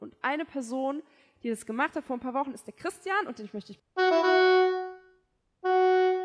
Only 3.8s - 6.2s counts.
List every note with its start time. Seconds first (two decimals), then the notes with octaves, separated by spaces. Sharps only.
3.98 F#4
4.11 E4
4.23 F#4
5.65 F#4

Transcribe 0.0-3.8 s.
Und eine Person, die das gemacht hat vor ein paar Wochen, ist der Christian und den möchte ich